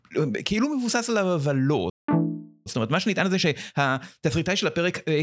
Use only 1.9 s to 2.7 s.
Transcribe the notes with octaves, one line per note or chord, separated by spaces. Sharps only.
E3 A3 D4